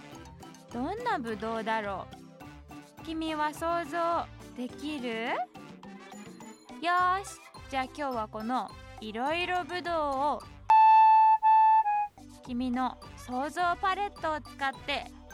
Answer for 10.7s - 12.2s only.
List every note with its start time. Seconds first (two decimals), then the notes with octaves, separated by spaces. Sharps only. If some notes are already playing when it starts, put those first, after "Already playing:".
Already playing: A5
11.42 A5
11.84 G#5